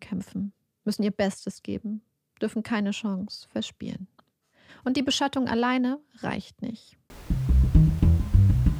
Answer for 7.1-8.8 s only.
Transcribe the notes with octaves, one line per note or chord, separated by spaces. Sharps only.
C3
C2
E2
D#3
E2
E2
G#3
G2
B1
D3